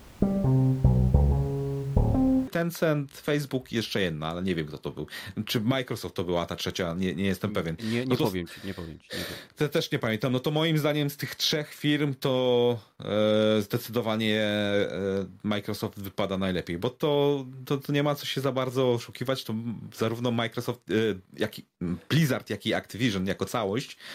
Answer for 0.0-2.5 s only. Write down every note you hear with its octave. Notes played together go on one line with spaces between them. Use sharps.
G3
C3
B1
C#2
C#3
D1
C4